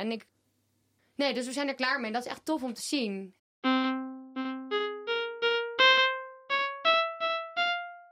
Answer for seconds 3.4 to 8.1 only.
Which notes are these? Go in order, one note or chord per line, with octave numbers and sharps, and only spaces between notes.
C4
C4
G#4
A#4
A#4
C5
C#5
E5
E5
F5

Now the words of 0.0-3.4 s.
En ik. Nee, dus we zijn er klaar mee. Dat is echt tof om te zien.